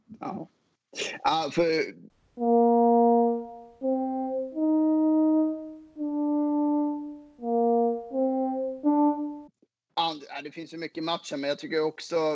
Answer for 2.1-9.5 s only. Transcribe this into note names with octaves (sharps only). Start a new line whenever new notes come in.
A#3
C4
D#4
D4
A#3
C4
D4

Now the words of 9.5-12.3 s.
ja, det finns ju mycket matcher, men jag tycker också...